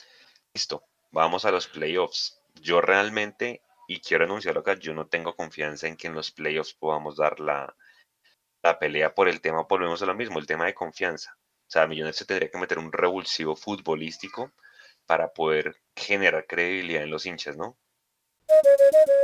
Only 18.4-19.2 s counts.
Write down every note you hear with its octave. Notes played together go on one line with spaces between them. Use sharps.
D#5
C#5
C#5
D#5
C#5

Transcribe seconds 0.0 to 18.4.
Listo, vamos a los playoffs. Yo realmente, y quiero anunciarlo acá, yo no tengo confianza en que en los playoffs podamos dar la, la pelea por el tema, volvemos a lo mismo, el tema de confianza. O sea, Millonarios se tendría que meter un revulsivo futbolístico para poder generar credibilidad en los hinchas, ¿no?